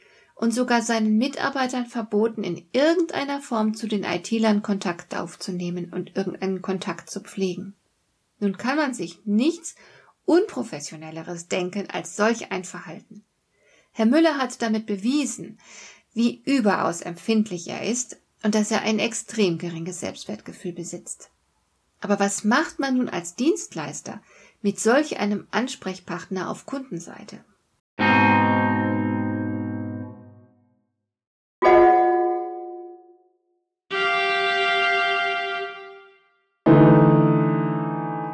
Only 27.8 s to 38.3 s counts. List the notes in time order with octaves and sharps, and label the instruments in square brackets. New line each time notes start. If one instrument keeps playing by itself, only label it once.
[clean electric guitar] G#2 B2 C4 D#4
[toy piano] F4 F#4 G#4 C5 D#5 F#5
[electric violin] G4 F5
[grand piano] D3 E3 A3 D#4